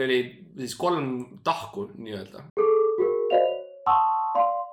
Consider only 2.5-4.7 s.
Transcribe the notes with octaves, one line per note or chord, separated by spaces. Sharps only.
G#4 A4 D6
F#4 G#4 A#4
F#4 C5 D5 D#5 F5 F7
C#5
F#5 A5 C6 C#6 D#6 E6
D5 F5 C6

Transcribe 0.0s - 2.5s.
oli siis kolm tahku nii-öelda